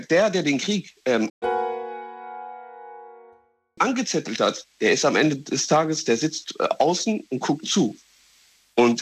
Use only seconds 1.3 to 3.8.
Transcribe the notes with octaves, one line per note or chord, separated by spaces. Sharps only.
A#3 F#4 A#4 B4 F#5 G#5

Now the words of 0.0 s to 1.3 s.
der, der den Krieg ähm,